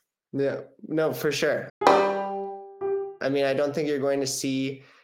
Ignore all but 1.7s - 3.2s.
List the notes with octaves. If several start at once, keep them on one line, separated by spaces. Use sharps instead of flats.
G#4
G3 G4
G4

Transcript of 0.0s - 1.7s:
Yeah, no, for sure.